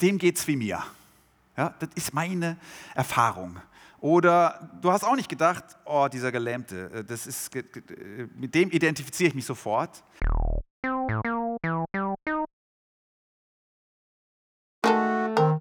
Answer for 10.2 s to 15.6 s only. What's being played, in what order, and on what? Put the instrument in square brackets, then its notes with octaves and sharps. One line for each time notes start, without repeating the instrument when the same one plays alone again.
[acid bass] D#1
C4
A2
A#3
E3
G3
D#4
[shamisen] D#3 G#3 A4 [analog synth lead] A3 [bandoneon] F#4
[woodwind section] D#3 [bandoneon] C4 [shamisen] A#4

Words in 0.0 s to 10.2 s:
dem geht's wie mir. Ja, das ist meine Erfahrung. Oder du hast auch nicht gedacht, oh, dieser Gelähmte, äh, das ist, mit dem identifiziere ich mich sofort.